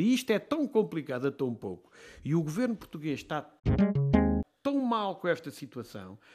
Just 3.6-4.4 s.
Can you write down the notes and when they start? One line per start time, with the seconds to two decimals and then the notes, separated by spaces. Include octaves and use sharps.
3.65 A1 D#2 G#2 C3
3.78 G3 G#3
3.95 C#3
4.13 D#2 G#3 C4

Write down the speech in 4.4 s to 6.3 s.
tão mal com esta situação